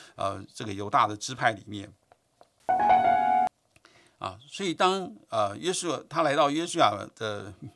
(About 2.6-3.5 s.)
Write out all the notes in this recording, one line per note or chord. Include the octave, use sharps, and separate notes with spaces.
F#5
G#5
F#5
F5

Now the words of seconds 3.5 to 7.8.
啊，所以当呃约书他来到约书亚的